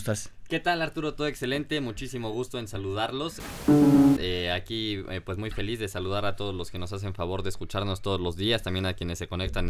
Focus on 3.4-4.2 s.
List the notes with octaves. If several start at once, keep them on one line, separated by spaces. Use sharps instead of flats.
D3
C#3
C#3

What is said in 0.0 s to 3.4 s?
estás? ¿Qué tal Arturo? Todo excelente, muchísimo gusto en saludarlos.